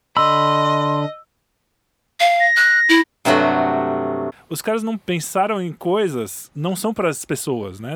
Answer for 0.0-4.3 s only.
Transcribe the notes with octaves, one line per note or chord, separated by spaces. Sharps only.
D3 D#5 B5 C6 E6
F5
A#6
F#6
E4
G2 C3 F#3 A3 F#4 B5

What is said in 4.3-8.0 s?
os caras não pensaram em coisas, não são para as pessoas, né?